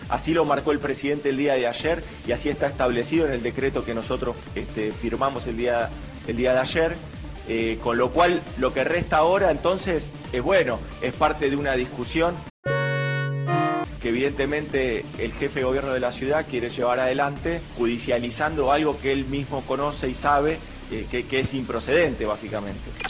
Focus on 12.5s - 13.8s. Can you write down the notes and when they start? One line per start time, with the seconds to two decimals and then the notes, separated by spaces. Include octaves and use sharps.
12.66 C#3 F#4 A#4 C#5
13.47 D#3 F4 D#5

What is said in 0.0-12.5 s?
Así lo marcó el presidente el día de ayer y así está establecido en el decreto que nosotros este, firmamos el día el día de ayer. Eh, con lo cual lo que resta ahora entonces es bueno, es parte de una discusión